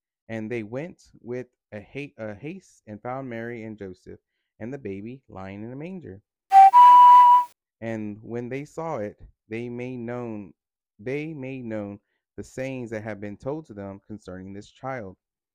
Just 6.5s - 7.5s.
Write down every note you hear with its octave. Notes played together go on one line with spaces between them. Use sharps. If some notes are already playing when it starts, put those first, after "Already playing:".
G5
B5